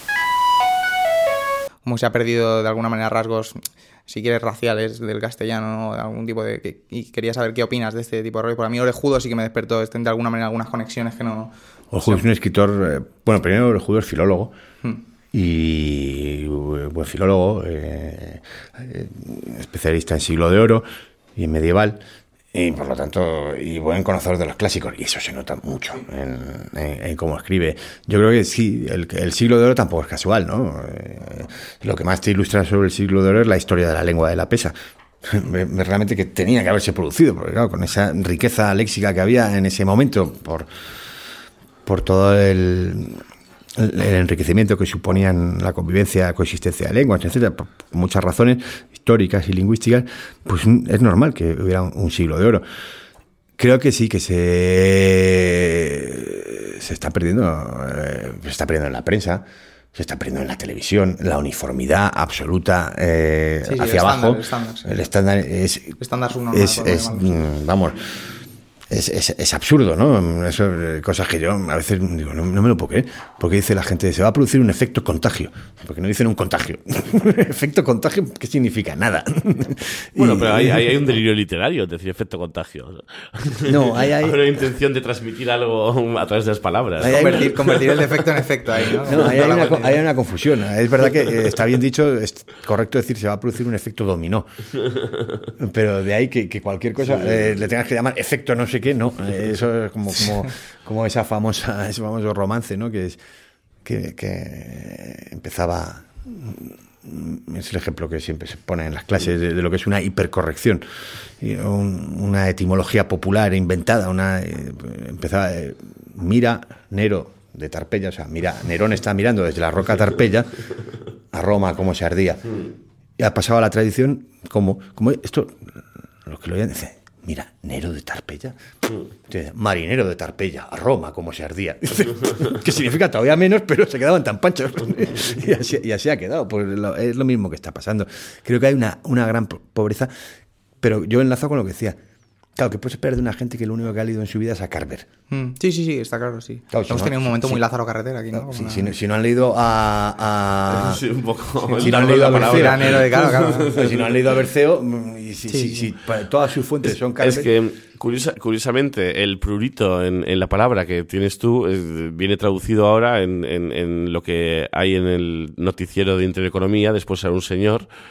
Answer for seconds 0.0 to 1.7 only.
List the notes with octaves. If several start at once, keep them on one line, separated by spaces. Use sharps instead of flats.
G#5
B5
B5
F#5
F#5
E5
C#5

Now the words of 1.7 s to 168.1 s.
Como se ha perdido de alguna manera rasgos, si quieres, raciales del castellano, ¿no? De algún tipo de. que- y quería saber qué opinas de este tipo de rollo. Para mí, Orejudo sí que me despertó este, de alguna manera algunas conexiones que no. Orejudo es un escritor, eh, bueno, primero Orejudo es filólogo y eh, buen filólogo, eh, eh, especialista en siglo de oro y en medieval y por lo tanto y buen conocedor de los clásicos y eso se nota mucho en, cómo escribe. Yo creo que sí, el, el siglo de oro tampoco es casual, ¿no? Eh, lo que más te ilustra sobre el siglo de oro es la historia de la lengua de la pesa. Realmente que tenía que haberse producido, porque claro, con esa riqueza léxica que había en ese momento, por, por todo el, el enriquecimiento que suponían la convivencia, la coexistencia de lenguas, etcétera, por muchas razones históricas y lingüísticas, pues es normal que hubiera un, siglo de oro. Creo que sí, que se, se está perdiendo, eh, se está perdiendo en la prensa, se está perdiendo en la televisión, la uniformidad absoluta eh, Sí, sí, hacia el abajo. estándar, el estándar, sí. El estándar es, estándar subnormal, es, llamarlo. mm, vamos, es, es, es absurdo, ¿no? Eso, eh, cosas que yo a veces digo, no, no me lo puedo creer. Porque dice la gente, se va a producir un efecto contagio. Porque no dicen un contagio. efecto contagio, ¿qué significa? Nada. Bueno, pero hay, hay, hay un delirio literario, es decir, efecto contagio. No, hay- hay- Hay una intención de transmitir algo a través de las palabras. Hay- hay- Convertir, convertir el defecto en efecto ahí, ¿no? Hay, una, hay una confusión. Es verdad que eh, está bien dicho, es correcto decir se va a producir un efecto dominó. Pero de ahí que, que cualquier cosa eh, le tengas que llamar efecto no sé qué, no. Eh, Eso es como, como, como esa famosa, ese famoso romance, ¿no? Que es que, que empezaba. mm, Es el ejemplo que siempre se pone en las clases de, de lo que es una hipercorrección. Y un- una etimología popular inventada. Una, eh, empezaba. eh, mira, Nero de Tarpeya, o sea, mira, Nerón está mirando desde la roca Tarpeya a Roma como se ardía. Y ha pasado a la tradición como, como esto, los que lo oían dicen, mira, Nero de Tarpeya, marinero de Tarpeya, a Roma como se ardía. que significa todavía menos, pero se quedaban tan panchos. y, así, ha quedado, pues es lo mismo que está pasando. Creo que hay una, gran po- pobreza, pero yo enlazo con lo que decía. Claro, que puedes esperar de una gente que lo único que ha leído en su vida es a Carver. Mm, Sí, sí, sí, está claro, sí. Claro, si Hemos no- tenido un momento si- muy Lázaro Carretera aquí, Si, una- si no, si no han leído a. a- Sí, un poco. Si no han leído a. Berceo, de claro, claro. Pues si no han leído a Berceo, y si, Sí, si- sí. si todas sus fuentes son Es Carver, que, curiosa- curiosamente, el prurito en, en la palabra que tienes tú eh, viene traducido ahora en, en- en lo que hay en el noticiero de Intereconomía. Después era un señor